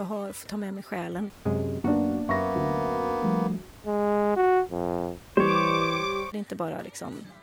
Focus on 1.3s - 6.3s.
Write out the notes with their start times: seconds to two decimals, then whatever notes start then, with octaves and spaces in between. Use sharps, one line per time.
1.45 F#2 C3 G#3
1.84 F#2 A#3 B3 D4 F#4
2.29 F#2 A#3 B3 E5 C#6 A#6
2.55 D2
3.23 F3 G3 A3
3.87 G#3
4.37 F#4
4.71 F2
5.37 E3 G3 C5 C#5 D6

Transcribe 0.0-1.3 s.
har fått ta med mig själen.